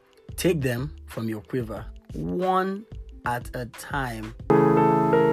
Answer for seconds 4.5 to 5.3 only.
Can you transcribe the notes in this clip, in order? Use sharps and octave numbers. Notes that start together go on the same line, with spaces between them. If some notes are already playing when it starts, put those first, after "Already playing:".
Already playing: C#3 E3 A3 G#4
A4
A#4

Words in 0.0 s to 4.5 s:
take them from your quiver one at a time